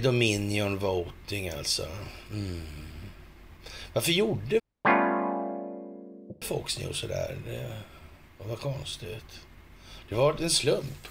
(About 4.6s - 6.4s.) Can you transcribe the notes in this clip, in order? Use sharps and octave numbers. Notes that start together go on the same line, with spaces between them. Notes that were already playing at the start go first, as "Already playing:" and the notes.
G3 A3 B3 C#4 F4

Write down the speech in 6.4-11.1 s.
Fox News sådär? Det var konstigt. Det var en slump